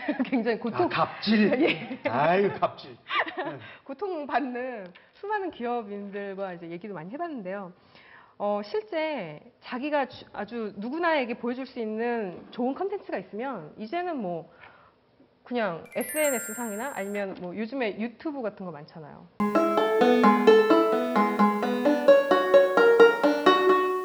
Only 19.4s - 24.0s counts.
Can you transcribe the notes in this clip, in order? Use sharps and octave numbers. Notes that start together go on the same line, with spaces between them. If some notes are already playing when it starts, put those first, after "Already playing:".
Already playing: G#3
E4
A4
B3
G#3
A4
E4
B3
G#3
G#3
B3
D4
C#5
F#4
C#5
A#4
A#4
D4
F#4
F#4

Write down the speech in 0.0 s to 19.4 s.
굉장히 고통 아, 갑질. 예. 아유, 갑질. 고통받는 수많은 기업인들과 이제 얘기도 많이 해봤는데요. 어, 실제 자기가 주- 아주 누구나에게 보여줄 수 있는 좋은 컨텐츠가 있으면 이제는 뭐 그냥 SNS 상이나 아니면 뭐 요즘에 유튜브 같은 거 많잖아요.